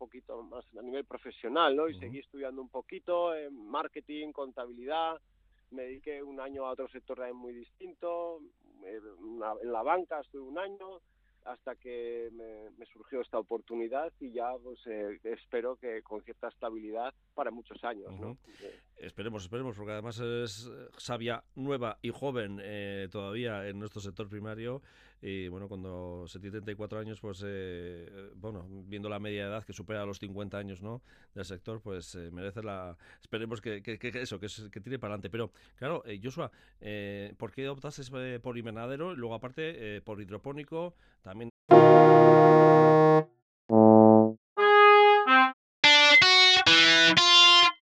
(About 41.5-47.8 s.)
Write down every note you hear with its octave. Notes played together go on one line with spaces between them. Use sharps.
B2 D#3 F4
A2
G#4
C4
D4
F#4
E3
F4